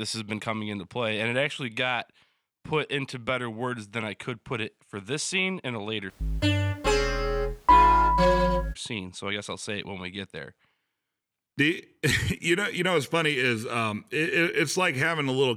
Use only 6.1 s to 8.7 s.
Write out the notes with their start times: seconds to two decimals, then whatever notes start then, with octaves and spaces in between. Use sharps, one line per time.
6.20 G#1
6.42 G2 D4
6.84 E1 C4 C#4 G#4
7.69 G#1 G#2 F4 B5
8.18 F3